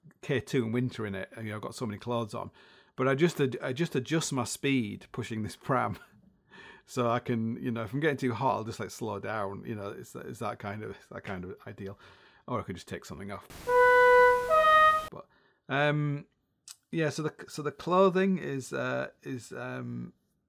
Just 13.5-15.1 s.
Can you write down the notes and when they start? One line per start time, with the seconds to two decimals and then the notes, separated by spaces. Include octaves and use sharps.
13.69 B4
14.50 D#5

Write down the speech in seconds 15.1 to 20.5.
But um, yeah, so the so the clothing is uh, is um,